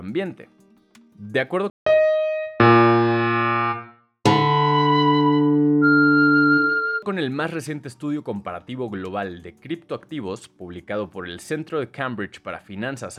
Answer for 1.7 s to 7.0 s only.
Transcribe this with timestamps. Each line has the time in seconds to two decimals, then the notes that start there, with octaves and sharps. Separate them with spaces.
1.86 D#5
2.60 A#2
4.25 D3 B5
5.82 F6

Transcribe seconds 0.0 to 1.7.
ambiente. De acuerdo